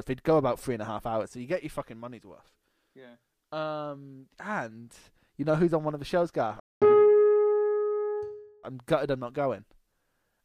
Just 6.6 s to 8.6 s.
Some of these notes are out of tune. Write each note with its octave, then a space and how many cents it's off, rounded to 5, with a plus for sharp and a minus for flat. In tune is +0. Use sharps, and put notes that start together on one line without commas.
G#4 +10